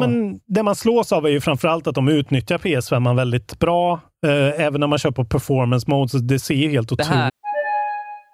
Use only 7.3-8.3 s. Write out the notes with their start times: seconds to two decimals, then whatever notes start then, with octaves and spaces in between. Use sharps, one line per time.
7.44 G#5
7.54 D5
7.63 G#5